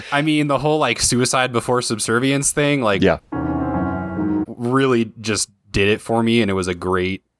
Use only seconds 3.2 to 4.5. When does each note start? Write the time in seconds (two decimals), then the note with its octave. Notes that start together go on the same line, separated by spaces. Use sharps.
3.32 E2 C3 D#3 C#4
3.46 C#4
3.60 C4
3.74 F#2 E3 C#4
4.17 G#2 D#3 F#3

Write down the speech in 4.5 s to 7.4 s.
really just did it for me, and it was a great